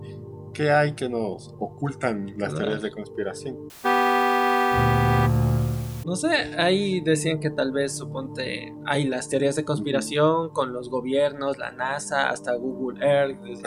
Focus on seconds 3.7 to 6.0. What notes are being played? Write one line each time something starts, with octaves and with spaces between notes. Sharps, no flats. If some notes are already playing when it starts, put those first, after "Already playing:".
B3 G4
D2 A#2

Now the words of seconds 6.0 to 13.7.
No sé, ahí decían que tal vez, suponte, hay las teorías de conspiración con los gobiernos, la NASA, hasta Google Earth,